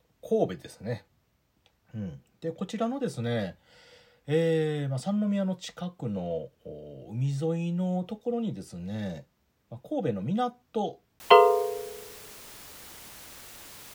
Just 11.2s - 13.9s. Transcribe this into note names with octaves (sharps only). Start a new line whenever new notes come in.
G#4 A4 B4 F5 A#5 C6